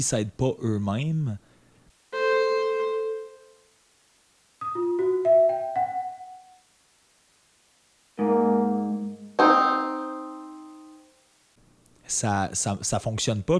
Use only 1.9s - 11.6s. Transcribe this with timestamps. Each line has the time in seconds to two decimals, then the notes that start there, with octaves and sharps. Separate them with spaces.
2.13 A4 C5
4.61 D#6
4.75 F4
4.99 F#4
5.25 E5
5.49 G5
5.76 F#5
8.19 G#2 A#3
9.39 C4 D#4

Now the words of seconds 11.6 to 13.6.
ça, ça, ça, fonctionne pas.